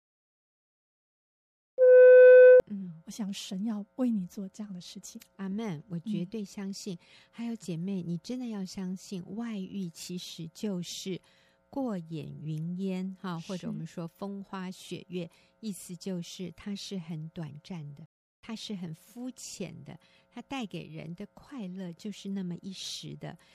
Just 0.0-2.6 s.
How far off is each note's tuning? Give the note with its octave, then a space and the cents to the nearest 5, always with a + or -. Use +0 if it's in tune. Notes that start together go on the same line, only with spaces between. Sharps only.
B4 +35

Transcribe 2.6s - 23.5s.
嗯，我想神要为你做这样的事情。阿门，我绝对相信。嗯，还有姐妹，你真的要相信，外遇其实就是。过眼云烟，哈，或者我们说风花雪月，意思就是它是很短暂的，它是很肤浅的，它带给人的快乐就是那么一时的。